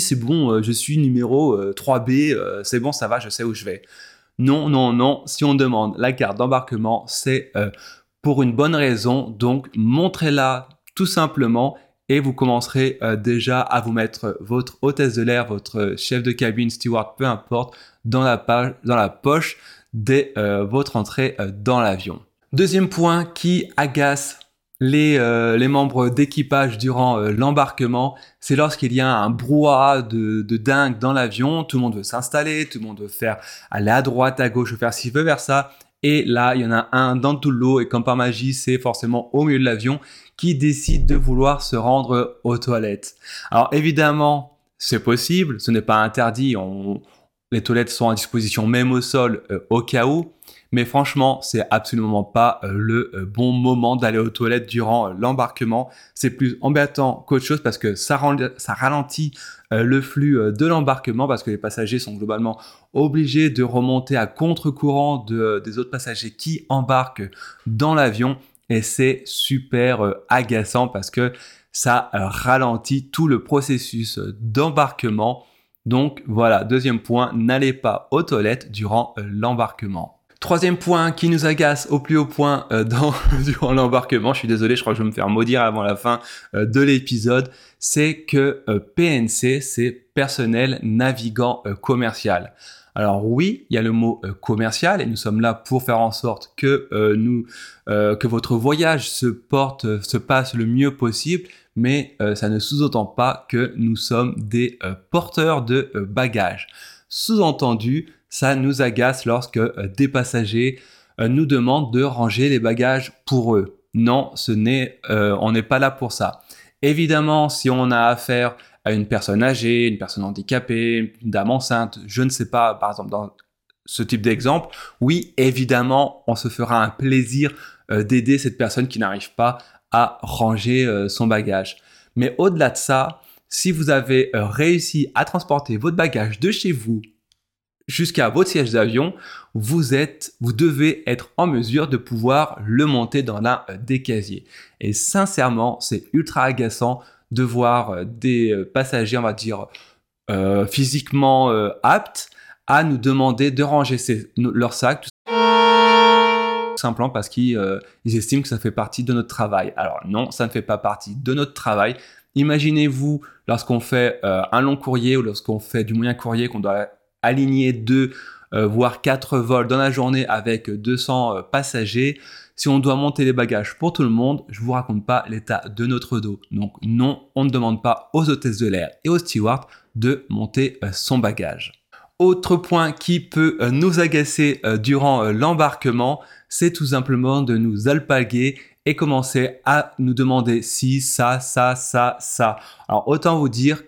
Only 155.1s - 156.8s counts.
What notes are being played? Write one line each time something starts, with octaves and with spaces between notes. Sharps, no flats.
A3 A#4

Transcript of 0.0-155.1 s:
c'est bon, euh, je suis numéro 3B, c'est bon, ça va, je sais où je vais. Non, non, non, si on demande la carte d'embarquement, c'est pour une bonne raison. Donc, montrez-la tout simplement et vous commencerez euh, déjà à vous mettre votre hôtesse de l'air, votre chef de cabine, steward, peu importe, dans la, poche dès euh, votre entrée euh, dans l'avion. Deuxième point qui agace les, membres d'équipage durant l'embarquement, c'est lorsqu'il y a un brouhaha de, de dingue dans l'avion, tout le monde veut s'installer, tout le monde veut faire aller à droite, à gauche, faire ci, veut vers ça, et là, il y en a un dans tout l'eau et comme par magie, c'est forcément au milieu de l'avion qui décide de vouloir se rendre aux toilettes. Alors évidemment, c'est possible, ce n'est pas interdit. Les toilettes sont à disposition même au sol euh, au cas où. Mais franchement, c'est absolument pas euh, le euh, bon moment d'aller aux toilettes durant euh, l'embarquement. C'est plus embêtant qu'autre chose parce que ça, ralentit le flux de l'embarquement parce que les passagers sont globalement obligés de remonter à contre-courant de, des autres passagers qui embarquent dans l'avion. et c'est super agaçant parce que ça ralentit tout le processus d'embarquement. Donc voilà, deuxième point, n'allez pas aux toilettes durant l'embarquement. Troisième point qui nous agace au plus haut point dans, durant l'embarquement, je suis désolé, je crois que je vais me faire maudire avant la fin de l'épisode, c'est que PNC, c'est personnel navigant commercial. Alors oui, il y a le mot euh, commercial et nous sommes là pour faire en sorte que euh, nous euh, que votre voyage se porte se passe le mieux possible, mais ça ne sous-entend pas que nous sommes des porteurs de bagages. Sous-entendu, ça nous agace lorsque des passagers nous demandent de ranger les bagages pour eux. Non, ce n'est on n'est pas là pour ça. Évidemment, si on a affaire à une personne âgée, une personne handicapée, une dame enceinte, je ne sais pas, par exemple dans ce type d'exemple, oui, évidemment, on se fera un plaisir euh, d'aider cette personne qui n'arrive pas à ranger euh, son bagage. Mais au-delà de ça, si vous avez euh, réussi à transporter votre bagage de chez vous jusqu'à votre siège d'avion, vous êtes, vous devez être en mesure de pouvoir le monter dans l'un des casiers. Et sincèrement, c'est ultra agaçant de voir euh, des euh, passagers, on va dire, euh, physiquement aptes à nous demander de ranger leur sac tout